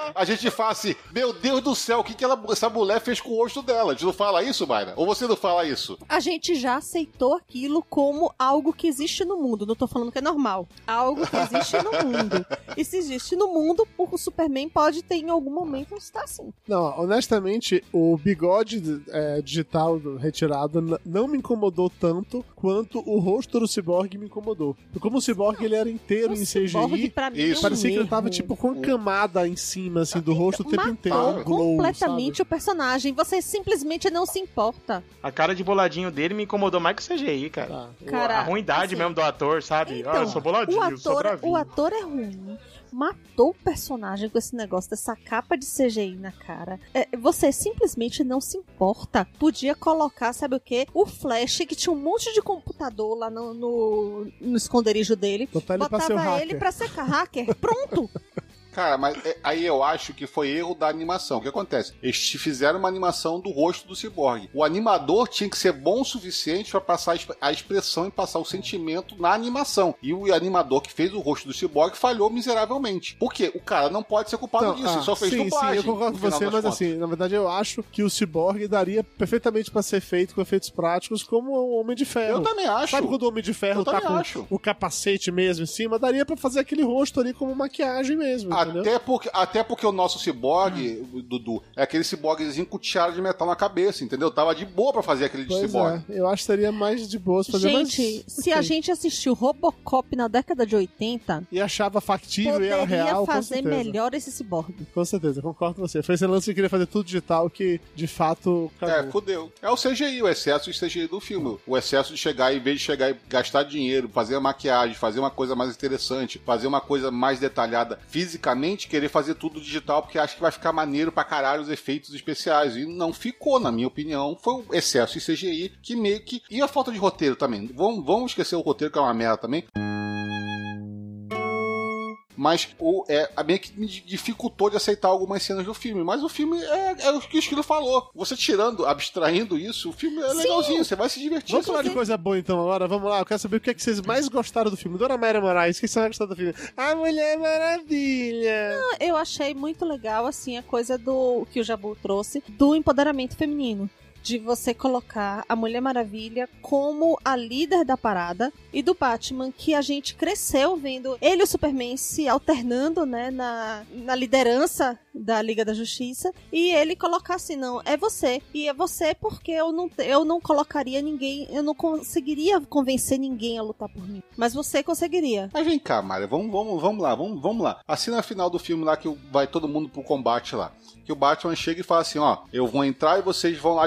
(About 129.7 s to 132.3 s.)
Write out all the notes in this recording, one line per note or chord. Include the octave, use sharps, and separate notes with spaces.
G#2 G#5
A3 F#4 C#6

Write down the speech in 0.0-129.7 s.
a gente fala assim: Meu Deus do céu, o que, que ela, essa mulher fez com o rosto dela? A gente não fala isso, Mayra? Ou você não fala isso? A gente já aceitou aquilo como algo que existe no mundo. Não tô falando que é normal. Algo que existe no mundo. E se existe no mundo, o Superman pode ter em algum momento estar assim. Não, honestamente, o bigode é, digital do- retirado não me incomodou tanto quanto o rosto do Cyborg me incomodou. Porque Como o Cyborg ele era inteiro O em CGI, pra mim, isso. é parecia que ele tava tipo com camada em cima assim do rosto o tempo inteiro. glow, completamente sabe? o personagem. Você simplesmente não se importa. A cara de boladinho dele me incomodou mais que o CGI, cara. Tá. Cara, a ruindade assim, mesmo do ator, sabe? ah, eu sou boladinho, o eu sou ator, bravinho. o ator é ruim. Matou o personagem com esse negócio dessa capa de CGI na cara. É, você simplesmente não se importa. Podia colocar, sabe o quê? O Flash, que tinha um monte de computador lá no, no, no esconderijo dele. Botar ele pra ser Botava hacker. ele pra ser hacker. Pronto! Cara, mas é- aí eu acho que foi erro da animação. O que acontece? Eles fizeram uma animação do rosto do ciborgue. O animador tinha que ser bom o suficiente pra passar a exp- a expressão e passar o sentimento na animação. E o animador que fez o rosto do ciborgue falhou miseravelmente. Por quê? O cara não pode ser culpado Não, disso. ah, ele só fez sim, dublagem. sim, eu concordo com você, mas contas. assim, na verdade eu acho que o Cyborg daria perfeitamente pra ser feito com efeitos práticos como o Homem de Ferro. Eu também acho. Sabe quando o Homem de Ferro Eu tá com acho. o capacete mesmo em cima? Daria pra fazer aquele rosto ali como maquiagem mesmo, entendeu? Até porque, até porque o nosso ciborgue, Dudu, é aquele ciborguezinho com tiara de metal na cabeça, entendeu? Tava de boa pra fazer aquele Pois ciborgue. é, eu acho que seria mais de boa se fazer gente, mais... se a Enfim, gente assistiu Robocop na década de 80, E achava factível e era poderia real, fazer melhor esse ciborgue. Com certeza, concordo com você. Foi esse lance que queria fazer tudo digital que, de fato, É, cagou. fudeu. É o CGI, o excesso de CGI do filme. O excesso de chegar, em vez de chegar e gastar dinheiro, fazer a maquiagem, fazer uma coisa mais interessante, fazer uma coisa mais detalhada fisicamente, querer fazer tudo digital porque acha que vai ficar maneiro pra caralho os efeitos especiais. E não ficou, na minha opinião. Foi o excesso de CGI que meio que. E a falta de roteiro também. Vamos, vamos esquecer o roteiro, que é uma merda também.